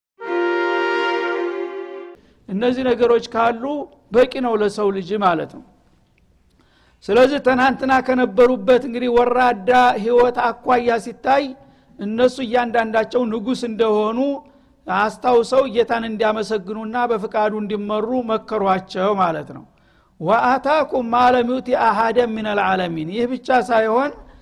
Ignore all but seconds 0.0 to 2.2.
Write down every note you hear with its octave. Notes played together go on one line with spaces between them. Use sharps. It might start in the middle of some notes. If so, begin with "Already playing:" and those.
C#4 F4 G4 A#4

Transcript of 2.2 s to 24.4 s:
እነዚህ ነገሮች ካሉ በቂ ነው ለሰው ልጅ ማለት ነው። ስለዚህ ትናንትና ከነበሩበት እንግዲህ ወራዳ ህይወት አኳያ ሲታይ እነሱ እያንዳንዳቸው ንጉስ እንደሆኑ አስታውሰው ጌታን እንዲያመሰግኑና በፍቃዱ እንዲመሩ መከሯቸው ማለት ነው። ወአታኩም ማለም ዩቲ አሃደን ምን ይህ ብቻ ሳይሆን